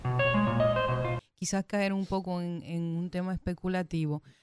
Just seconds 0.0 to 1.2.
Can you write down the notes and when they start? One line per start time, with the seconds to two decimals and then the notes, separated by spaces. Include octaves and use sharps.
0.05 B2
0.19 C#5
0.34 G#3
0.47 A#2
0.60 D#5
0.76 C5
0.88 B2
1.05 F4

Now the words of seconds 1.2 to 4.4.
quizás caer un poco en, en un tema especulativo,